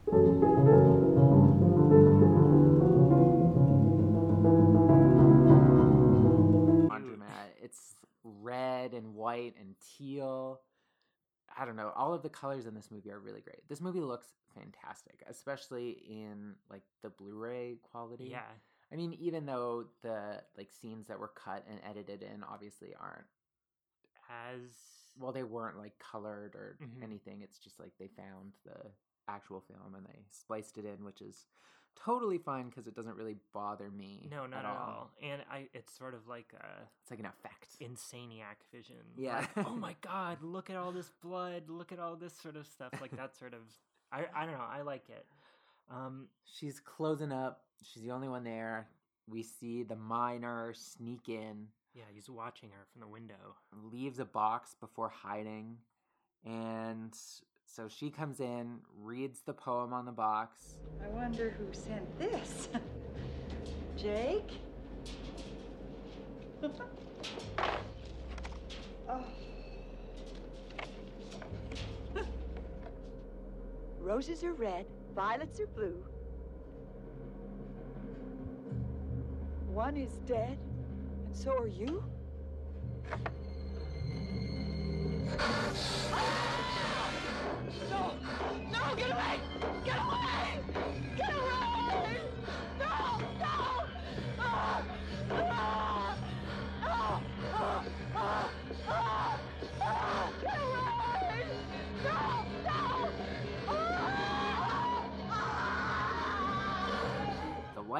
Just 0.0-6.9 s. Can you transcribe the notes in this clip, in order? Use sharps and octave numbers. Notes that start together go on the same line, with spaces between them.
G#4
F#2 A4
F#2
E3 G#4
C#3
A4
F#2 A#4
F#2
E3
C#3
G2
G2
F3
D3
G2 A4
G2
F3 G#4
D3
E2 G4
E2
F3 F#4
C#3
E2 F4
E2
F3
C#3
G#2
E3
G#2
E3
G#2
E3
G#2
E3
C#2 E4
B2
C#2 E4
B2
E4
C#2 D#4
B2
C#2
B2
G#2
E3
G#2
E3
E4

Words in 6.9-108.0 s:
laundromat. It's red and white and teal. I don't know. All of the colors in this movie are really great. This movie looks fantastic, especially in like the Blu-ray quality. Yeah. I mean, even though the like scenes that were cut and edited in obviously aren't As well they weren't like colored or Mhm. anything it's just like they found the actual film and they spliced it in which is totally fine because it doesn't really bother me no, not at, all. And I, it's sort of like a it's like an effect insaniac vision. Yeah. Like, oh my god, look at all this blood. Look at all this sort of stuff. Like that sort of. I, I don't know. I like it. Um, she's closing up she's the only one there we see the miner sneak in yeah, he's watching her from the window. leaves a box before hiding and so she comes in reads the poem on the box I wonder who sent this. Jake? oh. Roses are red, violets are blue. One is dead, and so are you?